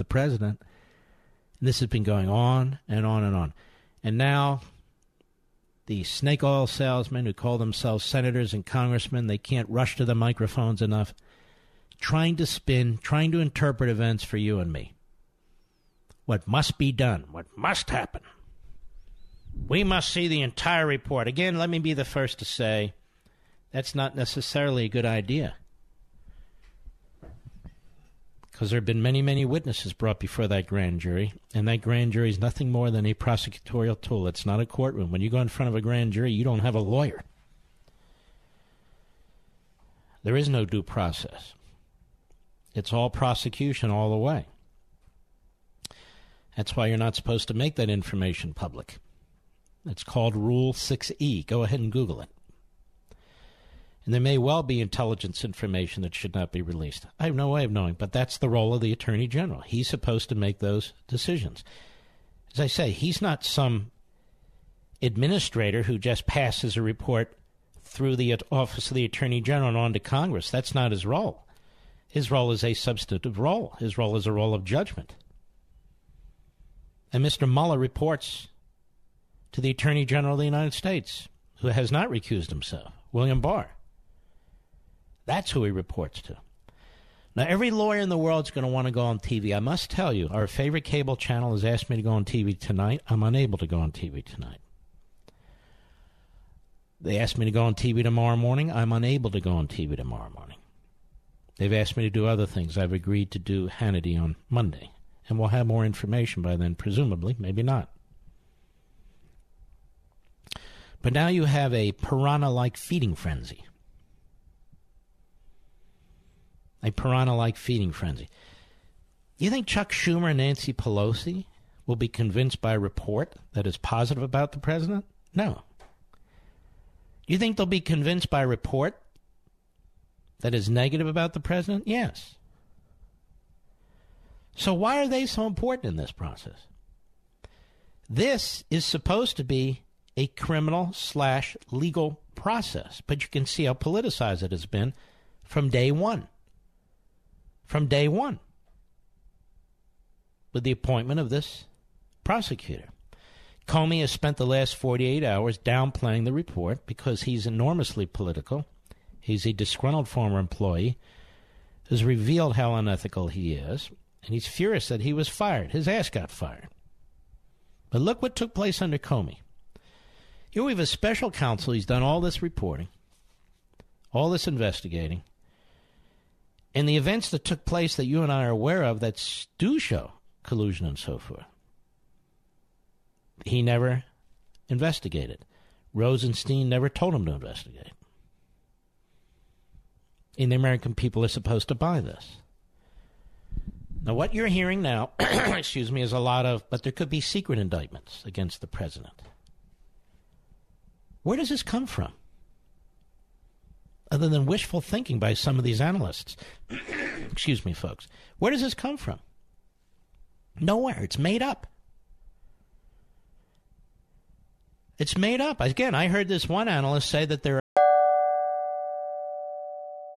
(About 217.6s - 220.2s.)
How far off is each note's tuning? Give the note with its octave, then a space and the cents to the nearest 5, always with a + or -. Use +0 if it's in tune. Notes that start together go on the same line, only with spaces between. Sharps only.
D5 +0 F#5 +5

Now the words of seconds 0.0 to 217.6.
the president. And this has been going on and on and on. And now the snake oil salesmen who call themselves senators and congressmen, they can't rush to the microphones enough, trying to spin, trying to interpret events for you and me. What must be done, what must happen. We must see the entire report. Again, let me be the first to say that's not necessarily a good idea. Because there have been many, many witnesses brought before that grand jury, and that grand jury is nothing more than a prosecutorial tool. It's not a courtroom. When you go in front of a grand jury, you don't have a lawyer. There is no due process. It's all prosecution all the way. That's why you're not supposed to make that information public. It's called Rule 6E. Go ahead and Google it. And there may well be intelligence information that should not be released. I have no way of knowing, but that's the role of the Attorney General. He's supposed to make those decisions. As I say, he's not some administrator who just passes a report through the office of the Attorney General and on to Congress. That's not his role. His role is a substantive role. His role is a role of judgment. And Mr. Mueller reports to the Attorney General of the United States, who has not recused himself, William Barr. That's who he reports to. Now, every lawyer in the world is going to want to go on TV. I must tell you, our favorite cable channel has asked me to go on TV tonight. I'm unable to go on TV tonight. They asked me to go on TV tomorrow morning. I'm unable to go on TV tomorrow morning. They've asked me to do other things. I've agreed to do Hannity on Monday. And we'll have more information by then, presumably, maybe not. But now you have a piranha like feeding frenzy. a piranha like feeding frenzy. You think Chuck Schumer and Nancy Pelosi will be convinced by a report that is positive about the president? No. You think they'll be convinced by a report that is negative about the president? Yes. So why are they so important in this process? This is supposed to be a criminal slash legal process, but you can see how politicized it has been from day one from day one with the appointment of this prosecutor. Comey has spent the last 48 hours downplaying the report because he's enormously political. He's a disgruntled former employee who's revealed how unethical he is, and he's furious that he was fired. His ass got fired. But look what took place under Comey. Here we have a special counsel. He's done all this reporting, all this investigating, and the events that took place that you and I are aware of that do show collusion and so forth. He never investigated. Rosenstein never told him to investigate. And the American people are supposed to buy this. Now, what you're hearing now, excuse me, is a lot of, but there could be secret indictments against the president. Where does this come from? other than wishful thinking by some of these analysts. Excuse me, folks. Where does this come from? Nowhere. It's made up. It's made up. Again, I heard this one analyst say that there